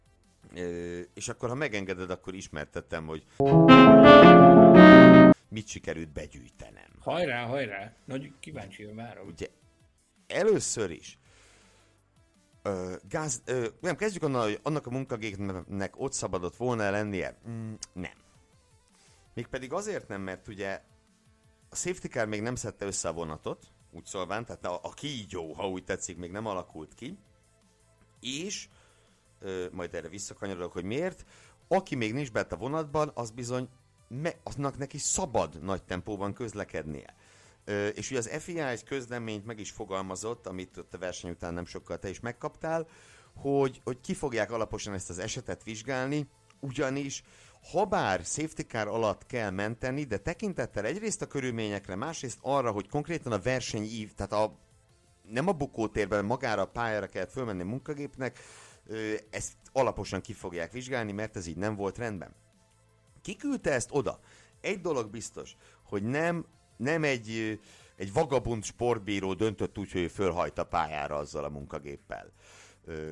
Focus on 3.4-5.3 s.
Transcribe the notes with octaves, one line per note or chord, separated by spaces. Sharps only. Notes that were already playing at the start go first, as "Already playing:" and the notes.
Already playing: C#3
E3
C#3 C4
A3
C#3 D4
F3
C#3
A3
F#3 D#4
C3